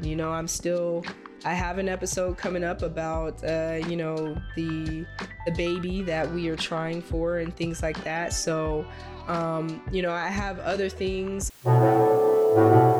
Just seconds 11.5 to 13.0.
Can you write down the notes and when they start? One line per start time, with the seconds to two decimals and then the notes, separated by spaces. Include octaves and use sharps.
11.65 B2 F#3 A3 C4 E4
11.80 A2
11.95 D4 A4 E5
12.25 E4 B4 E5
12.55 A2 G3 B3 F#4
12.70 B2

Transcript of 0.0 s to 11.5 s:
You know, I'm still, I have an episode coming up about, uh, you know, the, the baby that we are trying for and things like that. So, um, you know, I have other things.